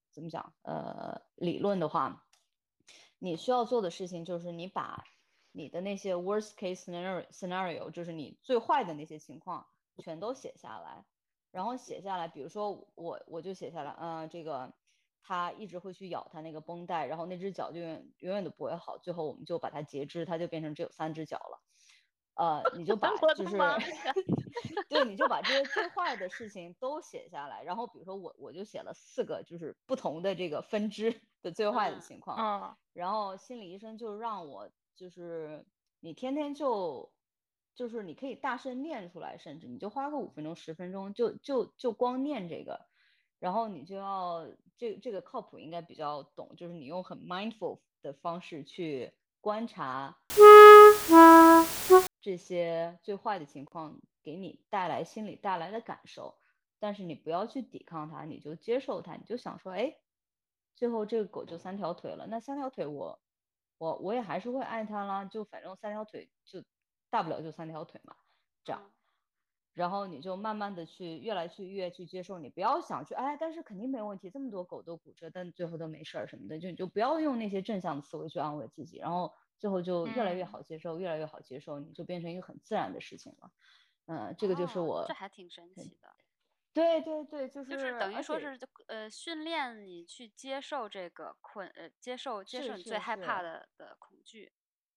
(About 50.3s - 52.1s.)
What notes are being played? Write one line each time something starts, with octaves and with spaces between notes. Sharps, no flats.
G#4
E4
F#4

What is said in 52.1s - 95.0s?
这些最坏的情况给你带来心理带来的感受，但是你不要去抵抗它，你就接受它，你就想说，哎，最后这个狗就三条腿了，那三条腿我我我也还是会爱它啦，就反正三条腿就大不了就三条腿嘛，这样，然后你就慢慢的去越来去越去接受，你不要想去，哎，但是肯定没问题，这么多狗都骨折，但最后都没事儿什么的，就你就不要用那些正向的思维去安慰自己，然后。最后就越来越好接受，越来越好接受，你就变成一个很自然的事情了。嗯，这个就是我，这还挺神奇的。对对对，就是等于说是呃训练你去接受这个困呃接受接受你最害怕的的恐惧。